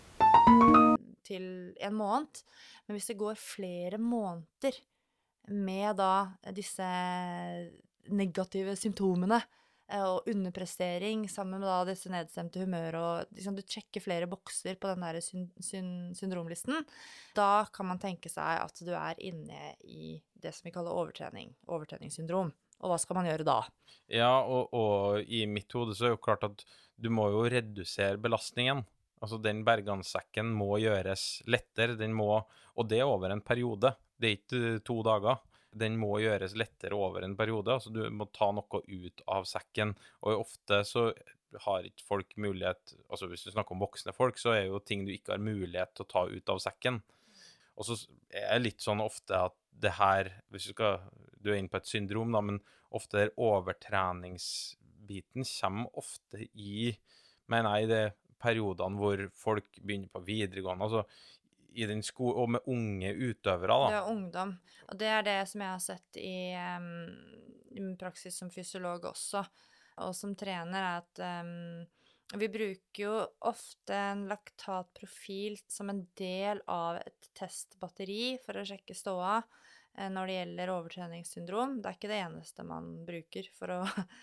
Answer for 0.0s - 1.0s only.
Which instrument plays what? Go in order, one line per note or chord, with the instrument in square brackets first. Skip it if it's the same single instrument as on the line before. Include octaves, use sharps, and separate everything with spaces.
[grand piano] A5
A#5
[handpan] A#3 [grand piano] B5
[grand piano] C#6
[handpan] D#4
[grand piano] D#6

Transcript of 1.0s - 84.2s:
til en måned. Men hvis det går flere måneder med da disse negative symptomene eh, og underprestering sammen med da disse nedstemte humøret og liksom, du sjekker flere bokser på den der syn syn syndromlisten, da kan man tenke seg at du er inne i det som vi kaller overtrening, overtreningssyndrom. Og hva skal man gjøre da? Ja, og, og i mitt hode så er det jo klart at du må jo redusere belastningen. Altså, den bergansekken må gjøres lettere, den må Og det er over en periode, det er ikke to dager. Den må gjøres lettere over en periode. Altså, du må ta noe ut av sekken. Og ofte så har ikke folk mulighet Altså, hvis du snakker om voksne folk, så er jo ting du ikke har mulighet til å ta ut av sekken. Og så er det litt sånn ofte at det her hvis Du skal, du er inne på et syndrom, da, men ofte der overtreningsbiten kommer ofte i mener jeg, de periodene hvor folk begynner på videregående. altså i den sko og med unge utøvere, da. Det er ungdom. Og det er det som jeg har sett i, um, i praksis som fysiolog også, og som trener, er at um, vi bruker jo ofte en laktatprofil som en del av et testbatteri for å sjekke ståa eh, når det gjelder overtreningssyndrom. Det er ikke det eneste man bruker for å